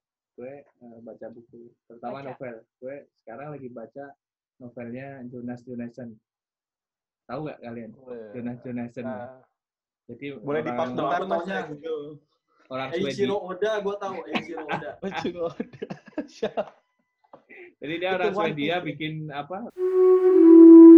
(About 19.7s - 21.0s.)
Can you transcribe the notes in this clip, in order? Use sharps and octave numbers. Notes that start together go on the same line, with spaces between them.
F#4
E4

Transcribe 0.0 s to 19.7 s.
gue eh, baca buku, terutama Baca. novel. Gue sekarang lagi baca novelnya Jonas Jonasson. Tahu nggak kalian? Jonas Jonasson. Nah, Jadi boleh di orang, pause bentar Google. orang Swedia. Eiichiro Oda gue tahu Eiichiro Oda udah. Siap. Jadi dia orang Swedia bikin apa?